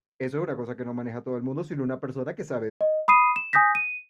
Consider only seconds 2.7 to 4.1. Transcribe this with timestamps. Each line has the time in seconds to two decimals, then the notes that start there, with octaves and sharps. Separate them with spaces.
2.81 D#5
3.08 B5 D#6 C7 D#7
3.36 E7
3.53 G#5 D#6 G6 A#6 B6
3.75 D#7